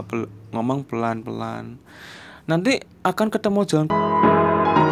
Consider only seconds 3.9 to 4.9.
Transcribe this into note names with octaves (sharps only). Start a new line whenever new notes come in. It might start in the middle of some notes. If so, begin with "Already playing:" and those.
Already playing: F#2 E3 G#3 B5
F#2 E3 G#3
G#5
D#3 F#3 A#5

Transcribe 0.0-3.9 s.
pel ngomong pelan-pelan. Nanti akan ketemu jalan